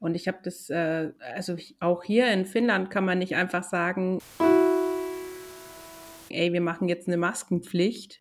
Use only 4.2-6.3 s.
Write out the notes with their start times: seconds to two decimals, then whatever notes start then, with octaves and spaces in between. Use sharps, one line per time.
4.40 E4 F#4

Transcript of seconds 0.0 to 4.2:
Und ich habe das, äh, also auch hier in Finnland kann man nicht einfach sagen,